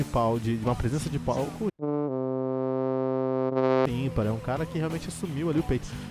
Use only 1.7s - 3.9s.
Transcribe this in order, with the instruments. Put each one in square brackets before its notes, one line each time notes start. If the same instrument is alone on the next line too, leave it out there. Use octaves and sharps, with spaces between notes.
[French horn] D3
C3
C3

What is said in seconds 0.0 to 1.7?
pau, de, uma presença de palco